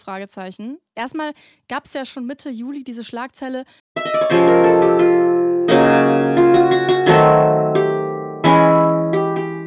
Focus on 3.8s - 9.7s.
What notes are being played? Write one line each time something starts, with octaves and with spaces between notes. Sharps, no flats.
E5
D#5
D5
C#5
C3 F3 G#3 C#4 C5
A#4
A4
G4
F4
C#3 F#3 A#3 D#4
F4
F#4
F#4
F#4
D#3 F#3 A3 C4
G4
E3 G#3 C#4 E4
G4
G4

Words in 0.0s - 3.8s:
Fragezeichen. Erstmal gab es ja schon Mitte Juli diese Schlagzeile,